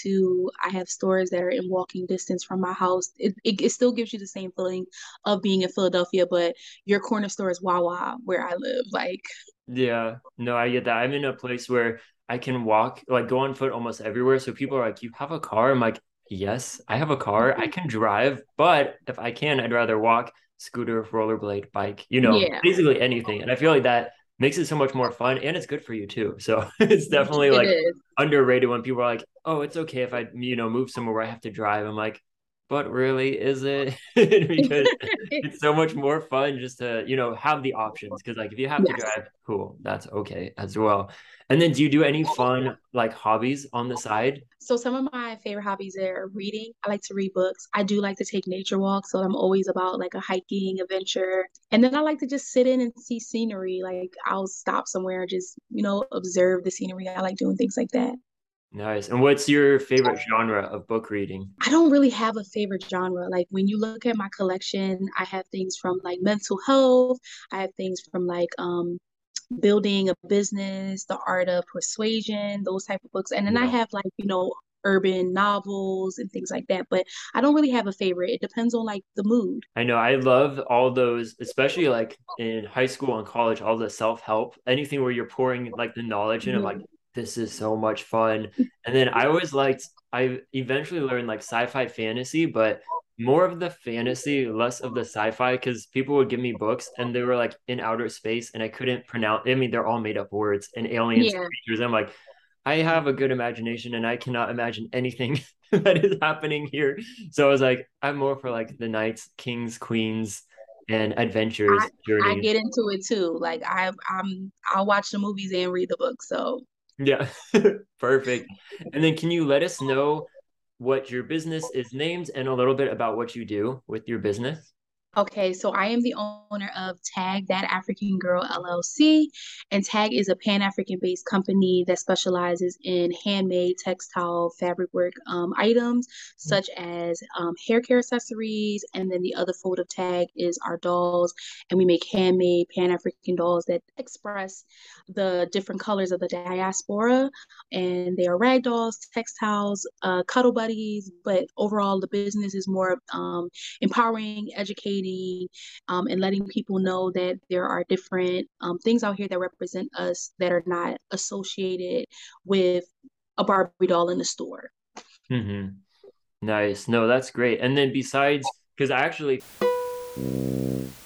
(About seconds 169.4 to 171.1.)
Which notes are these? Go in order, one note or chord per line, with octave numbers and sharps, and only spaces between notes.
B4
C2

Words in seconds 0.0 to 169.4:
to. I have stores that are in walking distance from my house. It, it, it still gives you the same feeling of being in Philadelphia, but your corner store is Wawa where I live. Like Yeah. No, I get that. I'm in a place where I can walk, like go on foot almost everywhere. So people are like, You have a car? I'm like, Yes, I have a car. I can drive, but if I can, I'd rather walk scooter, rollerblade, bike, you know, yeah. basically anything. And I feel like that makes it so much more fun and it's good for you too. So it's definitely it like is. underrated when people are like, oh, it's okay if I, you know, move somewhere where I have to drive. I'm like, but really, is it? because it's so much more fun just to, you know, have the options. Because like if you have yes. to drive, cool, that's okay as well. And then do you do any oh, fun like hobbies on the side? So some of my favorite hobbies are reading. I like to read books. I do like to take nature walks. So I'm always about like a hiking adventure. And then I like to just sit in and see scenery. Like I'll stop somewhere, and just, you know, observe the scenery. I like doing things like that. Nice. And what's your favorite genre of book reading? I don't really have a favorite genre. Like when you look at my collection, I have things from like mental health, I have things from like um building a business, the art of persuasion, those type of books. And then. I have like, you know, urban novels and things like that. But I don't really have a favorite. It depends on like the mood. I know. I love all those, especially like in high school and college, all the self help, anything where you're pouring like the knowledge in. Mm-hmm. Like, this is so much fun. And then I always liked, I eventually learned like sci fi fantasy, but more of the fantasy, less of the sci-fi, because people would give me books and they were like in outer space and I couldn't pronounce. I mean, they're all made up words and aliens, yeah. creatures. I'm like, I have a good imagination and I cannot imagine anything that is happening here. So I was like, I'm more for like the knights, kings, queens, and adventures. I, I get into it too. Like I, I'm, I'll watch the movies and read the book. So yeah, perfect. And then can you let us know what your business is named and a little bit about what you do with your business. Okay, so I am the owner of Tag That African Girl LLC, and Tag is a Pan African based company that specializes in handmade textile fabric work um, items such as um, hair care accessories. And then the other fold of Tag is our dolls, and we make handmade Pan African dolls that express the different colors of the diaspora. And they are rag dolls, textiles, uh, cuddle buddies, but overall, the business is more um, empowering, educating um, and letting people know that there are different um, things out here that represent us that are not associated with a Barbie doll in the store. Mm-hmm. Nice. No, that's great. And then besides because I actually